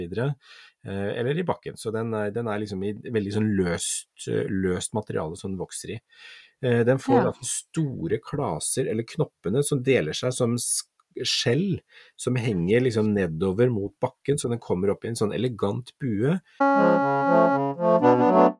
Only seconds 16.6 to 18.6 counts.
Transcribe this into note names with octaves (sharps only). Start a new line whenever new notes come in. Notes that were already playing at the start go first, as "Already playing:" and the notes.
Already playing: C#4
F3 G#3
C#3
F3 A3
C#3
F3 A3
B2 B3 D4
B3 D4
F#3 A3
B3 D4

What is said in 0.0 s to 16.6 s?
Eh, eller i bakken. Så den er, den er liksom i veldig sånn løst, løst materiale som den vokser i. Eh, den får Ja. da store klaser, eller knoppene, som deler seg som skjell som henger liksom nedover mot bakken, så den kommer opp i en sånn elegant bue.